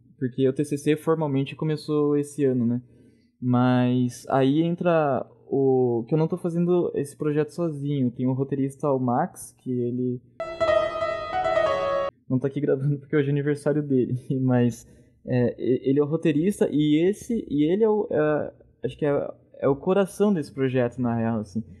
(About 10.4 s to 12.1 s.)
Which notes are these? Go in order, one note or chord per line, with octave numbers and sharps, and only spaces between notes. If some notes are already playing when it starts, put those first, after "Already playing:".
Already playing: E5
E5
D#5
E5
F#5
E5
D#5
C#5